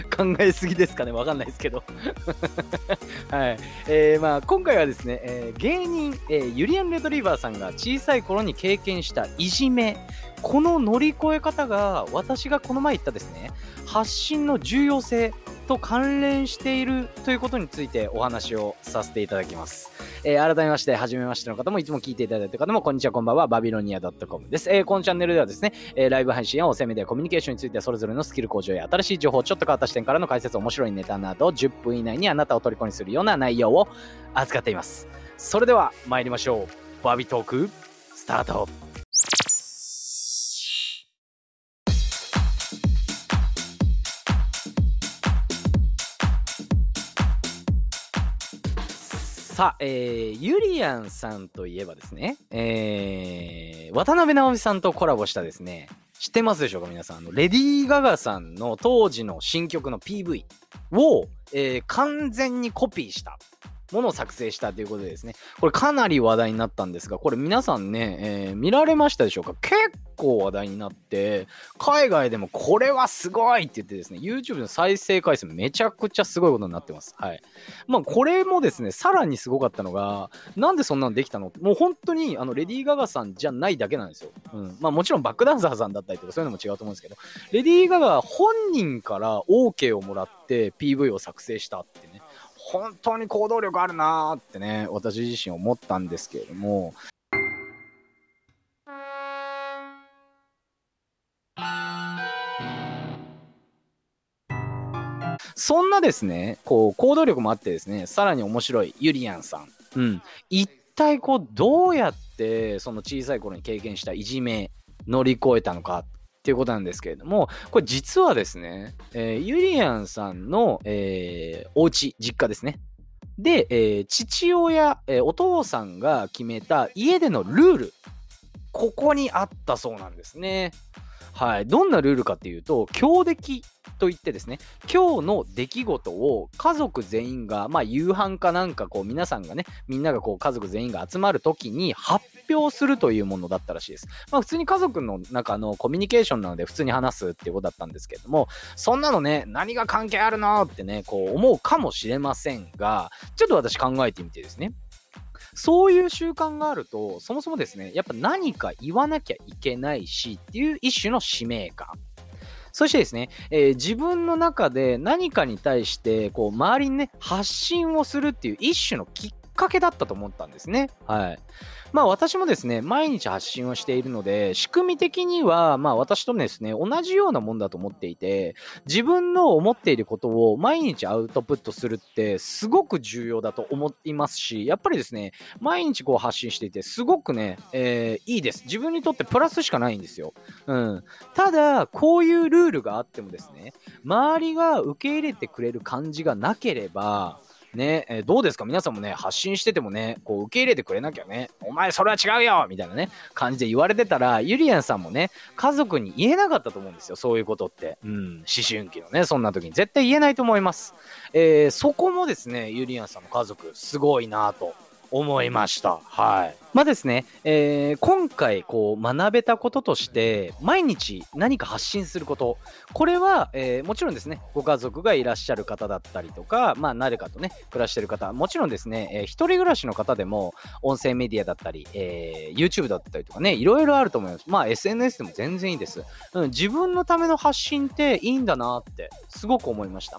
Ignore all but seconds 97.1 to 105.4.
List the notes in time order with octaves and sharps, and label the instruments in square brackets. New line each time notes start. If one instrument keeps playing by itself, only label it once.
[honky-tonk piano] C7
[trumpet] C#4
[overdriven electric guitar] F3 [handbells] G5 A5 [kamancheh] E6 F#6
[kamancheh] A#4 F#5 [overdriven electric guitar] B4 [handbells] G6
[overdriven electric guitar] D#2 B2
[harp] G1 B2 B3 B6 E7
F4 G#5 D6
E3 G4 E5 F5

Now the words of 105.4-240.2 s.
そんなですね、こう、行動力もあってですね、さらに面白いゆりやんさん。うん。一体こう、どうやって、その小さい頃に経験したいじめ、乗り越えたのかっていうことなんですけれども、これ実はですね、えー、ゆりやんさんの、えー、お家、実家ですね。で、えー、父親、えー、お父さんが決めた家でのルールここにあったそうなんですね。はい。どんなルールかっていうと、強敵といってですね、今日の出来事を家族全員が、まあ夕飯かなんかこう皆さんがね、みんながこう家族全員が集まる時に発表するというものだったらしいです。まあ普通に家族の中のコミュニケーションなので普通に話すっていうことだったんですけれども、そんなのね、何が関係あるのってね、こう思うかもしれませんが、ちょっと私考えてみてですね、そういう習慣があると、そもそもですね、やっぱ何か言わなきゃいけないしっていう一種の使命感。そしてですね、えー、自分の中で何かに対して、こう、周りにね、発信をするっていう一種のきっかけだったと思ったんですね。はい。まあ私もですね、毎日発信をしているので、仕組み的には、まあ私とですね、同じようなもんだと思っていて、自分の思っていることを毎日アウトプットするってすごく重要だと思いますし、やっぱりですね、毎日こう発信していて、すごくね、えー、いいです。自分にとってプラスしかないんですよ。うん。ただ、こういうルールがあってもですね、周りが受け入れてくれる感じがなければ、ね、えー、どうですか？皆さんもね、発信しててもね、こう受け入れてくれなきゃね、お前それは違うよみたいなね、感じで言われてたら、ゆりやんさんもね、家族に言えなかったと思うんですよ、そういうことって。うん、思春期のね、そんな時に絶対言えないと思います。えー、そこもですね、ゆりやんさんの家族、すごいなと思いました。はい。まあですね、えー、今回こう学べたこととして、毎日何か発信すること、これは、えー、もちろんですね、ご家族がいらっしゃる方だったりとか、まあ誰かとね、暮らしてる方、もちろんですね、えー、一人暮らしの方でも、音声メディアだったり、えー、YouTube だったりとかね、いろいろあると思います。まあ SNS でも全然いいです。うん、自分のための発信っていいんだなって、すごく思いました。